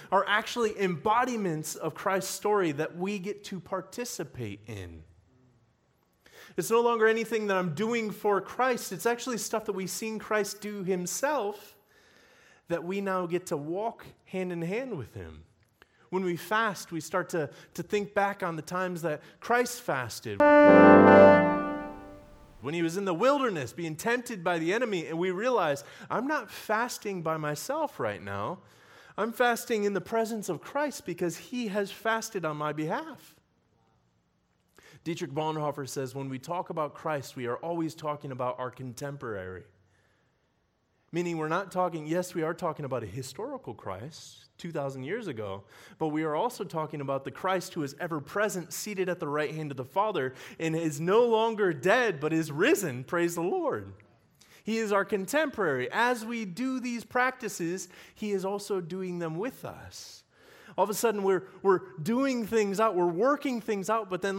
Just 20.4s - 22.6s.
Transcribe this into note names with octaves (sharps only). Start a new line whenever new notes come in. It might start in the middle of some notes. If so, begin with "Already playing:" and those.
Already playing: D4
G2 F3 A3 C4
D4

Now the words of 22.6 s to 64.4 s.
when he was in the wilderness being tempted by the enemy, and we realize, I'm not fasting by myself right now. I'm fasting in the presence of Christ because he has fasted on my behalf. Dietrich Bonhoeffer says when we talk about Christ, we are always talking about our contemporary. Meaning, we're not talking, yes, we are talking about a historical Christ 2,000 years ago, but we are also talking about the Christ who is ever present, seated at the right hand of the Father, and is no longer dead, but is risen. Praise the Lord. He is our contemporary. As we do these practices, He is also doing them with us. All of a sudden, we're, we're doing things out, we're working things out, but then,